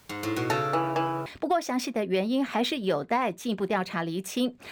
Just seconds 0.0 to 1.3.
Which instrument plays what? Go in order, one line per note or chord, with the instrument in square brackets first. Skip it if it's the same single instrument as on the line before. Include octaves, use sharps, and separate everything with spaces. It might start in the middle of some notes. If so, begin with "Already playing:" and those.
[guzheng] G#2
A2
B2
[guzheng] C#3 [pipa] A4
[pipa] E3
E3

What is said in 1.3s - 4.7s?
不过，详细的原因还是有待进一步调查厘清。